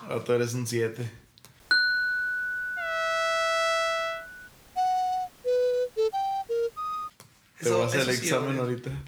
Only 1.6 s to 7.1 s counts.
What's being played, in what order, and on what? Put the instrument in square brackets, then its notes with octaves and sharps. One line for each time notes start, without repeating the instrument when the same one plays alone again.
[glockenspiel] F#6
[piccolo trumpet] E5
[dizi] F#5
B4
A4
G5
A#4
D#6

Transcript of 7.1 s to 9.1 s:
Te voy a hacer el examen ahorita.